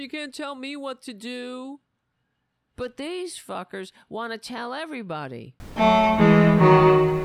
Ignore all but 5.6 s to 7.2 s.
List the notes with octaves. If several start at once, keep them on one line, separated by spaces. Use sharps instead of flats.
F#3 A3
E3 G#3
D#3 F#3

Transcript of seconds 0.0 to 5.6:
You can't tell me what to do. But these fuckers want to tell everybody